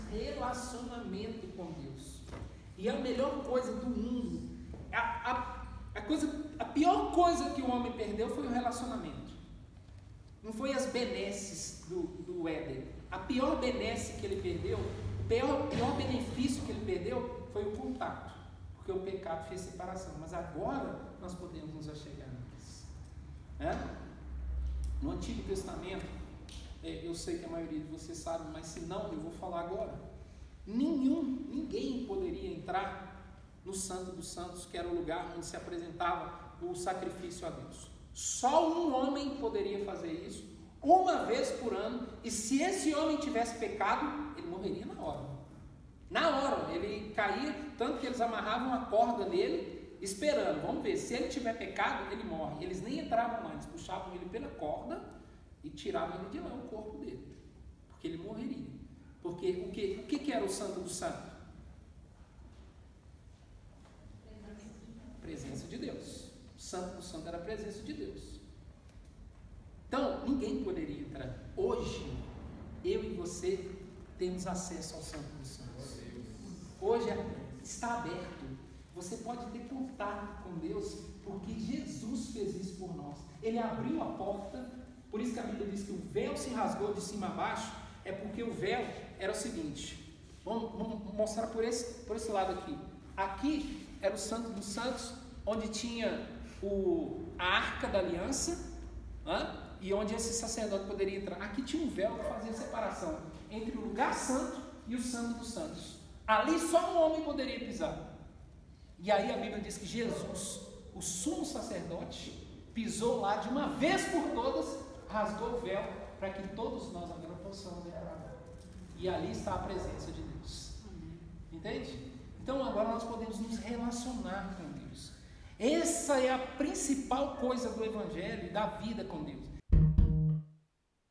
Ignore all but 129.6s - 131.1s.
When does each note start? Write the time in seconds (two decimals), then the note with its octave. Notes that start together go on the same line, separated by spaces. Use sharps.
129.73 D#3
129.98 D#3